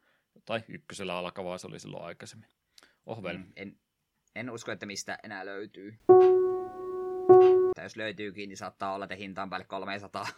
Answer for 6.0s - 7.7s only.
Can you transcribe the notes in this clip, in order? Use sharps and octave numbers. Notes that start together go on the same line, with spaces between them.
F#4
F#4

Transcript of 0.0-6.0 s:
tai ykkösellä alkavaa se oli silloin aikaisemmin. Ohvel. Mm, en, en usko, että mistä enää löytyy.